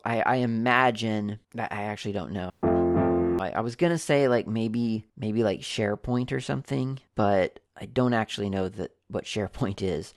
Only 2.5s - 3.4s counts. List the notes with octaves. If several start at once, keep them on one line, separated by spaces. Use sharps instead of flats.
F2 F3 A3 F4
F2 F3 A3 F4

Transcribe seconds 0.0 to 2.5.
I, I imagine I actually don't know.